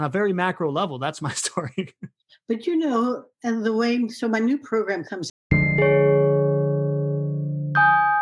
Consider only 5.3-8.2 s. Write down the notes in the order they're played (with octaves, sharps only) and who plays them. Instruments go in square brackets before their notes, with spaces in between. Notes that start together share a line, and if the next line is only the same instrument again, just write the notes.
[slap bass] D3 F3 G#3 [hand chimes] C7
[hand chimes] G#4 C#5
G#5 D#6 G6